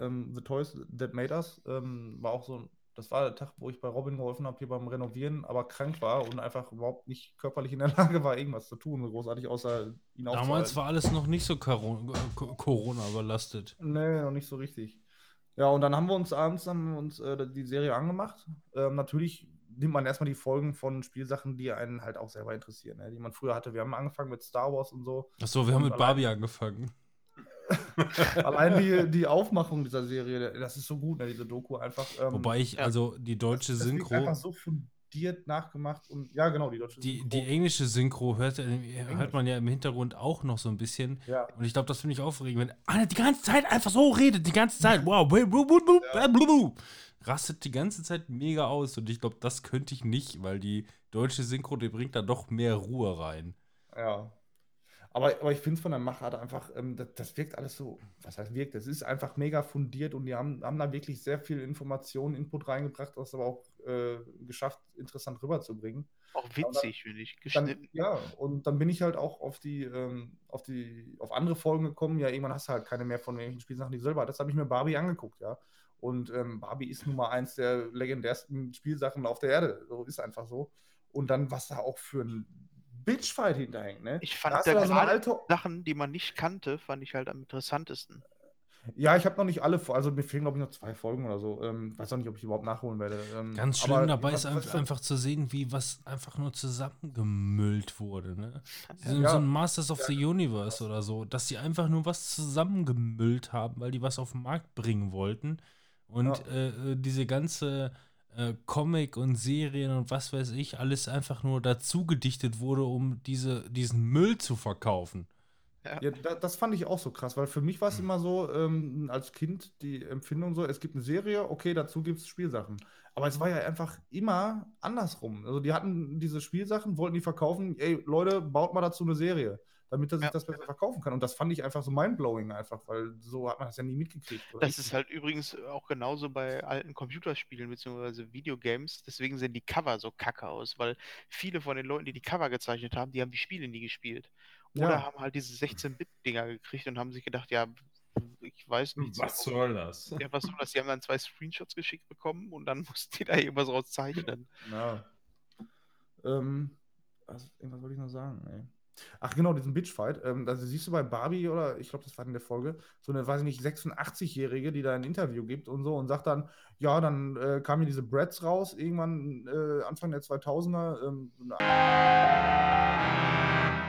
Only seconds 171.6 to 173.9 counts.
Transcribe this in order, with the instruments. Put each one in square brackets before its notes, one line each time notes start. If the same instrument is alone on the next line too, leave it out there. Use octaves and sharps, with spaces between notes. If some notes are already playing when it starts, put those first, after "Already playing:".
Already playing: [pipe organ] D#3 G#3 C4
[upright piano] G5
F#5
F#5
[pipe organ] D2 D3 F3 [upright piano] F5
[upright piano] F#5
F#5
G5
[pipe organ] E2 C3 D#3 G3 C4 [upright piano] G#5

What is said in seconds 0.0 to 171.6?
Ähm, The Toys That Made Us. Ähm, war auch so, das war der Tag, wo ich bei Robin geholfen habe, hier beim Renovieren, aber krank war und einfach überhaupt nicht körperlich in der Lage war, irgendwas zu tun, großartig, außer ihn Damals war alles noch nicht so Coro- Co- Corona überlastet. Nee, noch nicht so richtig. Ja, und dann haben wir uns abends haben wir uns, äh, die Serie angemacht. Ähm, natürlich nimmt man erstmal die Folgen von Spielsachen, die einen halt auch selber interessieren, ne? die man früher hatte. Wir haben angefangen mit Star Wars und so. Achso, wir haben mit Barbie angefangen. Allein die, die Aufmachung dieser Serie, das ist so gut, ne, diese Doku einfach. ähm, Wobei ich, ja. also die deutsche das wirkt Synchro, einfach so fundiert nachgemacht und ja, genau, die deutsche die, Synchro. die englische Synchro hört, hört man ja im Hintergrund auch noch so ein bisschen. ja. Und ich glaube, das finde ich aufregend, wenn einer die ganze Zeit einfach so redet, die ganze Zeit. Wow, blu. rastet die ganze Zeit mega aus. Und ich glaube, das könnte ich nicht, weil die deutsche Synchro, die bringt da doch mehr Ruhe rein. Ja. Aber, aber ich finde es von der Machart einfach, ähm, das, das wirkt alles so, was heißt wirkt, das ist einfach mega fundiert und die haben, haben da wirklich sehr viel Informationen, Input reingebracht, das aber auch äh, geschafft, interessant rüberzubringen. Auch witzig, finde ich. Dann, Geschnitten. ja, und dann bin ich halt auch auf die, ähm, auf die, auf andere Folgen gekommen. Ja, irgendwann hast du halt keine mehr von irgendwelchen Spielsachen, die du selber. Das habe ich mir Barbie angeguckt, ja. Und ähm, Barbie ist nun mal eins der legendärsten Spielsachen auf der Erde. So ist einfach so. Und dann, was da auch für ein Bitchfight hinterhängt, ne? Ich fand da so alte. Sachen, die man nicht kannte, fand ich halt am interessantesten. Ja, ich habe noch nicht alle, also mir fehlen, glaube ich, noch zwei Folgen oder so. Ähm, weiß auch nicht, ob ich überhaupt nachholen werde. Ähm, Ganz schlimm dabei ist einfach, einfach zu sehen, wie was einfach nur zusammengemüllt wurde. Ne? So, Ja. so ein Masters of the Universe oder so, dass sie einfach nur was zusammengemüllt haben, weil die was auf den Markt bringen wollten. Und Ja. äh, äh, diese ganze äh, Comic und Serien und was weiß ich, alles einfach nur dazu gedichtet wurde, um diese, diesen Müll zu verkaufen. Ja, da, das fand ich auch so krass, weil für mich war es immer so, ähm, als Kind die Empfindung so, es gibt eine Serie, okay, dazu gibt es Spielsachen. Aber es war ja einfach immer andersrum. Also die hatten diese Spielsachen, wollten die verkaufen, ey, Leute, baut mal dazu eine Serie. Damit er sich Ja. das besser verkaufen kann. Und das fand ich einfach so mindblowing einfach, weil so hat man das ja nie mitgekriegt. oder Das ist halt übrigens auch genauso bei alten Computerspielen bzw. Videogames. Deswegen sehen die Cover so kacke aus, weil viele von den Leuten, die die Cover gezeichnet haben, die haben die Spiele nie gespielt. Oder Ja. haben halt diese 16-Bit-Dinger gekriegt und haben sich gedacht, ja, ich weiß nicht. Was soll das? Ja, was soll das? Die haben dann zwei Screenshots geschickt bekommen und dann mussten die da irgendwas raus zeichnen. Ja. Ähm, was, irgendwas wollte ich noch sagen, ey. Ach genau, diesen Bitchfight. Ähm, also siehst du bei Barbie oder ich glaube, das war in der Folge, so eine, weiß ich nicht, 86-Jährige, die da ein Interview gibt und so und sagt dann, ja, dann äh, kamen hier diese Brads raus, irgendwann äh, Anfang der 2000er, ähm, eine